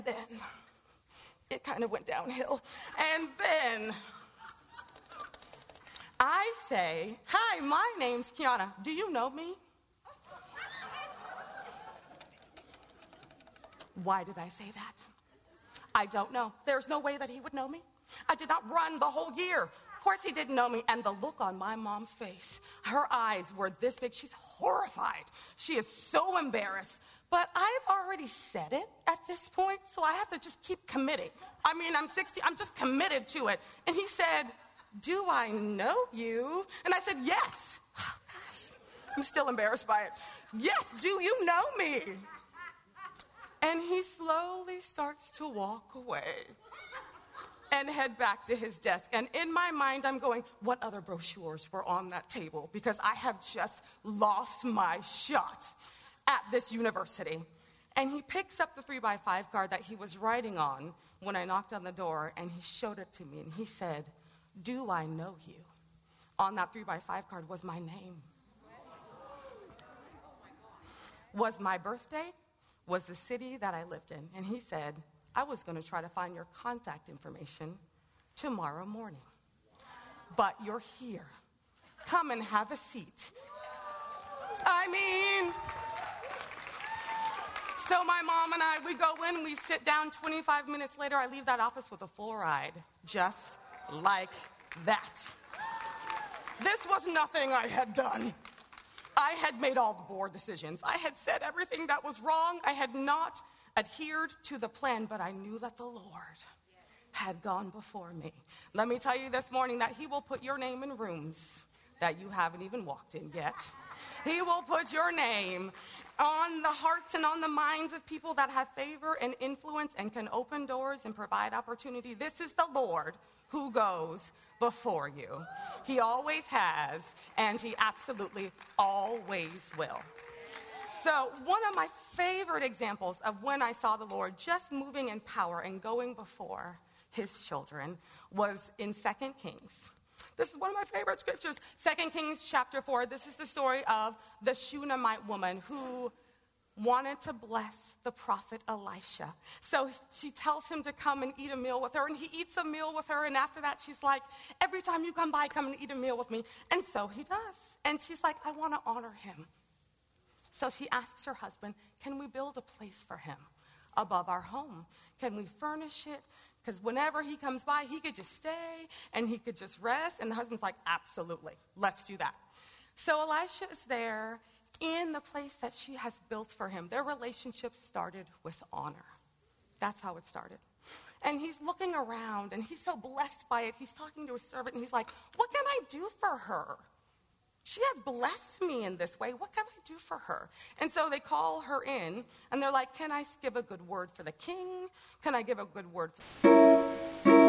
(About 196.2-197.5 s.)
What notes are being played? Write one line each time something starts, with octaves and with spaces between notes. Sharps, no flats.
C#4 E4 A#4
C#4 E4 A#4